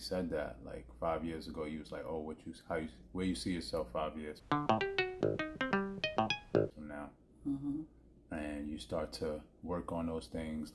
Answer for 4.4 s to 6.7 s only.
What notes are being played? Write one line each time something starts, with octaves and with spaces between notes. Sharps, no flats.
D3
A2
G4
F#4
G#1
D#4
C4
G3
D#5
A2
G#5
G#1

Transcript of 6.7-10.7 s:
from now? Mm-hmm. and you start to work on those things